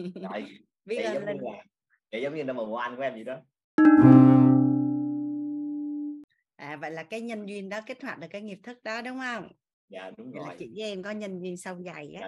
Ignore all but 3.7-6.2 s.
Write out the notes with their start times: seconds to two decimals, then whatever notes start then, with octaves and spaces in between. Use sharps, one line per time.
3.78 D#4
3.85 D4
3.99 C3
4.12 D4